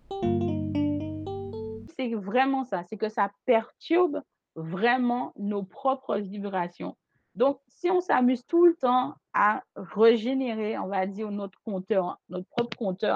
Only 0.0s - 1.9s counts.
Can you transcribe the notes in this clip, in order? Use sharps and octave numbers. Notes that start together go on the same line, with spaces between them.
G4
G2 D3 G3 A#3 F4
F4
D#4
D4
D#4
G4
A4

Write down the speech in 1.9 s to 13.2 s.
c'est vraiment ça, c'est que ça perturbe vraiment nos propres vibrations. Donc, si on s'amuse tout le temps à régénérer, on va dire, notre compteur, notre propre compteur